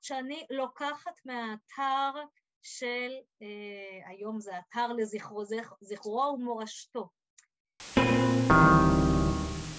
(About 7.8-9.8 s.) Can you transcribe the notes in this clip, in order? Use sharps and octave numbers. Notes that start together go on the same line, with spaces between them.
A#2 C4 B4
D1 D#3 E3 G3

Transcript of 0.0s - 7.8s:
שאני לוקחת מהאתר של, אה, היום זה אתר לזכרו זכרו ומורשתו.